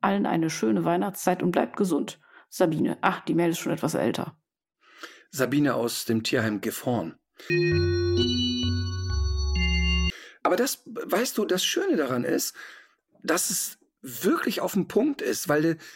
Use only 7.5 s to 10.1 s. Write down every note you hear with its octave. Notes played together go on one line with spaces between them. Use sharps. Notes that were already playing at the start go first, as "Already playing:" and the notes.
Already playing: D#3 F4
F#2
B3 F#4
F#2
C#2
F3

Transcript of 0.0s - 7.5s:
Allen eine schöne Weihnachtszeit und bleibt gesund. Sabine. Ach, die Mail ist schon etwas älter. Sabine aus dem Tierheim Gifhorn.